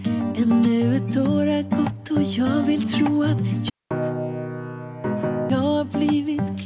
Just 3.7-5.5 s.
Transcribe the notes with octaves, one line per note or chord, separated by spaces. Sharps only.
B2 D#3
G#2 B2
B2 D#3